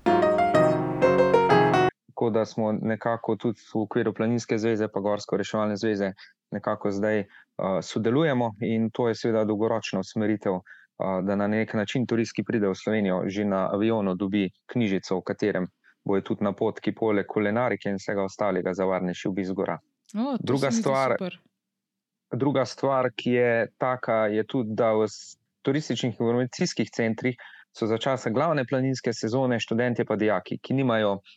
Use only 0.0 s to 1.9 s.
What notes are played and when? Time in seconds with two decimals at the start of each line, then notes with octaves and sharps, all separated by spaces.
0.06 G#2 F#3 F4
0.22 D#5
0.38 F5
0.54 F2 C3 D#3 F#3 D#5
1.02 F#2 C#3 F#3 C5
1.18 C5
1.34 A#4
1.49 F2 C3 D#3 G#4
1.74 F#4